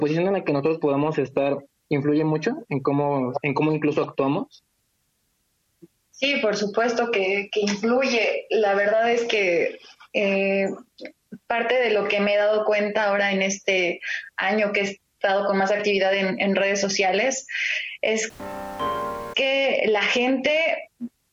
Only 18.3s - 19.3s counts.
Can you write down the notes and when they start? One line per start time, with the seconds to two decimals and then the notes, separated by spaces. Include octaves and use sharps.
18.39 G2 G3 C4
18.80 F2 C#3 G3 A#3 C#4 C6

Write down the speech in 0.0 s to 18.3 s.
posición en la que nosotros podemos estar, influye mucho en cómo, en cómo incluso actuamos. Sí, por supuesto que, influye. La verdad es que eh, parte de lo que me he dado cuenta ahora en este año que he estado con más actividad en, redes sociales es